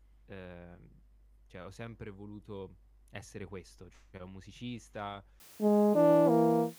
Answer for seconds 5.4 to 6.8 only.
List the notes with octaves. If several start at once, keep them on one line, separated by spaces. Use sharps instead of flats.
G#3
E3 D4
A#3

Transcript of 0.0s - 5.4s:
ehm, cioè ho sempre voluto essere questo, cioè un musicista,